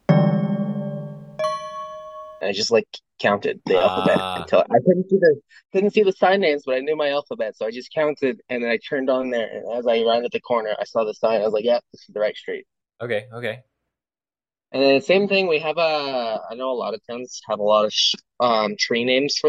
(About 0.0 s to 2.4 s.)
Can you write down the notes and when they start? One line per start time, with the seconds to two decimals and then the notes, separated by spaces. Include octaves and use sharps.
0.09 D3 E3 G3 G#3 D5
1.39 D#5 C#6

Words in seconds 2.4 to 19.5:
And I just like counted the alphabet Ah. until I couldn't see the couldn't see the sign names, but I knew my alphabet, so I just counted and then I turned on there. And as I rounded the corner, I saw the sign. I was like, yeah, this is the right street." Okay. Okay. And then same thing, we have a. I know a lot of towns have a lot of sh um tree names for